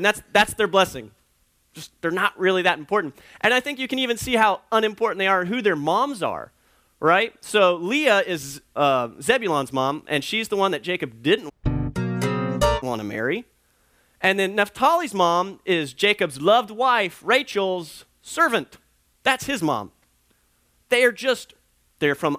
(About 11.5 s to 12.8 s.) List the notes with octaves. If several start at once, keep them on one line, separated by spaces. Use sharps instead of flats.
F#1 B2 D3
B2 F#3 A#3
C#3 C4
A#1 A3 A#4 D5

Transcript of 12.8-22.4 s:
want to marry. And then Naphtali's mom is Jacob's loved wife, Rachel's servant. That's his mom. They are just, they're from